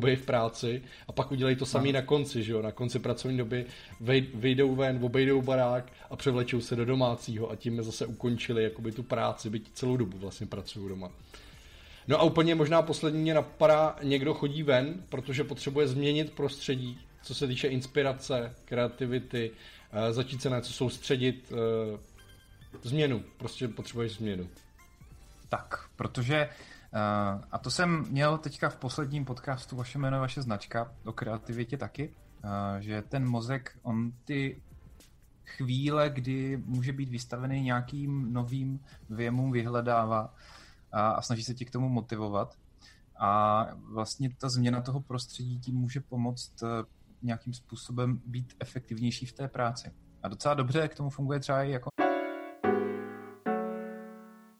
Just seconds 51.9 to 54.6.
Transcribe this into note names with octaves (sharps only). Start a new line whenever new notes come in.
D4 E4 F#4 C#5 F5 F#5
G#2 G#3 B3 F#4 G4
F#3 A3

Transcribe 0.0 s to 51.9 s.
by v práci, a pak udělají to samý no. na konci, že jo, na konci pracovní doby vyjdou ven, obejdou barák a převlečou se do domácího a tím zase ukončili jakoby tu práci, byť celou dobu vlastně pracují doma. No a úplně možná poslední mě napadá, někdo chodí ven, protože potřebuje změnit prostředí, co se týče inspirace, kreativity, eh, začít se na něco soustředit, eh, Změnu, prostě potřebuješ změnu. Tak, protože Uh, a to jsem měl teďka v posledním podcastu, vaše jméno, vaše značka, o kreativitě taky, uh, že ten mozek, on ty chvíle, kdy může být vystavený nějakým novým věmům, vyhledává a, a snaží se ti k tomu motivovat. A vlastně ta změna toho prostředí tím může pomoct uh, nějakým způsobem být efektivnější v té práci. A docela dobře k tomu funguje třeba i jako